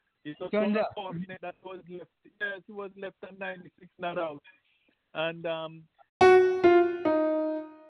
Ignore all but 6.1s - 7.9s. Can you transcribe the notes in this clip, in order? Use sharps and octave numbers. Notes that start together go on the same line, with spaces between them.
F#4
F4
D#4